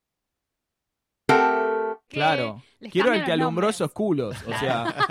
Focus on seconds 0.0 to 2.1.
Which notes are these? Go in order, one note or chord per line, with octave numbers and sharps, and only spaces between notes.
A3 C4 G4 A4 A#4 F#5